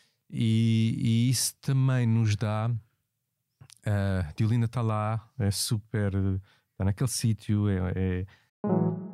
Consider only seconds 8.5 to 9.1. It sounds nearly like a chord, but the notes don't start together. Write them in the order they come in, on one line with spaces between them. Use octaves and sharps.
G#3 A2 F#3 E3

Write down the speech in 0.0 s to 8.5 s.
E, e isso também nos dá. A Diolinda está lá, é super. Está naquele sítio, é, é,